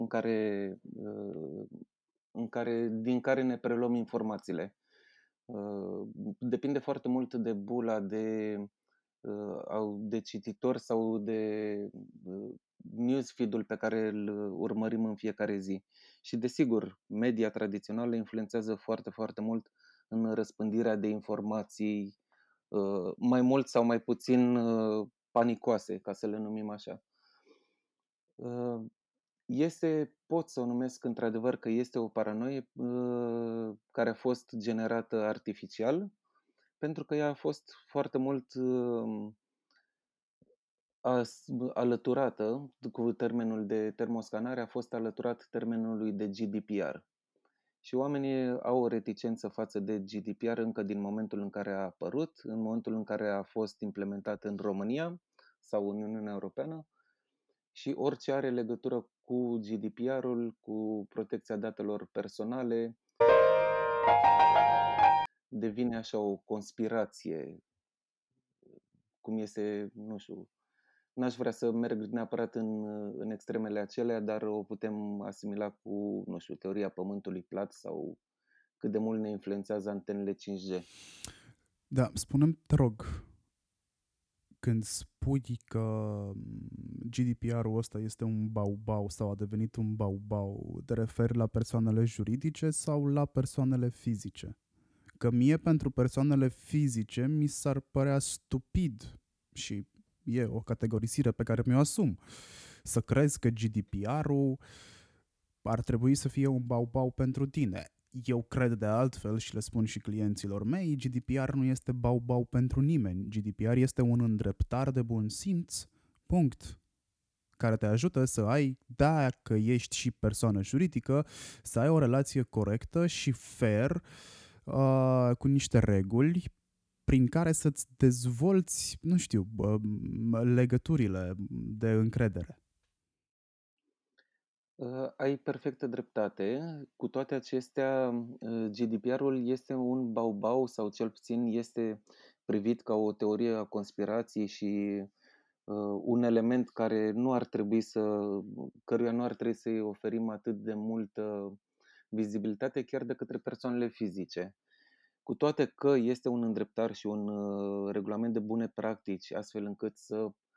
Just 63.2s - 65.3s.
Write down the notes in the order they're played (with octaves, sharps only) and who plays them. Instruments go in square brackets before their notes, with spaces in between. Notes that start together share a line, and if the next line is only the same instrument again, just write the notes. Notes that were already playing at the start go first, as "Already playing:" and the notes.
Already playing: [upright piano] A#4 D5
C5 D#5
A#5
F5 G#5
G5 A#5
G5 A#5
F5 G#5
G#5
G5 A#5